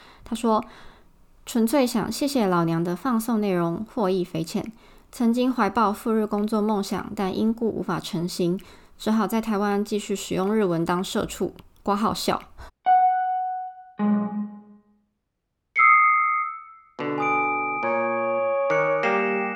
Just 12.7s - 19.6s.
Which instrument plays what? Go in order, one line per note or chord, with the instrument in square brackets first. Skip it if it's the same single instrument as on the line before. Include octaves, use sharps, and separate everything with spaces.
[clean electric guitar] F#5
B1 G#3
[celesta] D#6 E6 C7 C#7
[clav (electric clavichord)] B2 D3
[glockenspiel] G#5 D#6 D7
[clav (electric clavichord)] A#2 [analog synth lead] C#5
[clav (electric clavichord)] D#3 [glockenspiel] D6 F#6 C#7
[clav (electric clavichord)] G3 A#3 [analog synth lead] G4 [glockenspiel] A#6 C7 E7